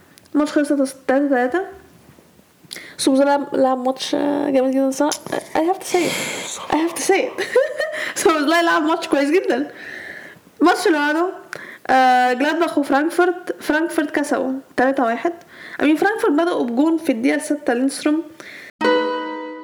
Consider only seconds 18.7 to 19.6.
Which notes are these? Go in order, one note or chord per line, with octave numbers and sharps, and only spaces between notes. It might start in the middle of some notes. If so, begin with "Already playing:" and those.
D#4 B4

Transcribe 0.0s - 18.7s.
الماتش خلص 3 3 سوبوزلاي لعب- ماتش آه، جامد جدا صراحة. I have to say it. I have to say it. سوبوزلاي لعب ماتش كويس جدا. الماتش اللي بعده آه جلادباخ وفرانكفورت. فرانكفورت كسبوا 3 1 I mean فرانكفورت بدأوا بجون في الدقيقة 6 ليندستروم.